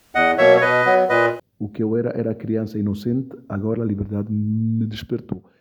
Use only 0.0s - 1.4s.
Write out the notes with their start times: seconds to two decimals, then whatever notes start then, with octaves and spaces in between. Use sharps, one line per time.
0.15 E2 D#5 F#5
0.38 B2 F#3 A#3 C#5 E5
0.57 C#5
0.61 B2 B4 D#5
0.86 F#3 B3
1.09 A#2 B4 D#5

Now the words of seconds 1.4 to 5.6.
O que eu era era criança inocente, agora a liberdade me despertou.